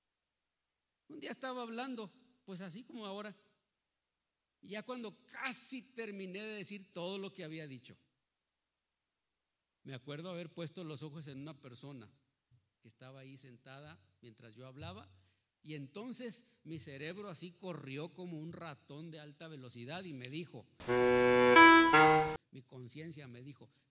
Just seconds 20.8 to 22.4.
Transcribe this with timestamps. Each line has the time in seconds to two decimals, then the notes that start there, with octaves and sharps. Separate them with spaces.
20.88 B2
21.56 E4
21.93 D#3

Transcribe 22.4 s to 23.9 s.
mi conciencia me dijo,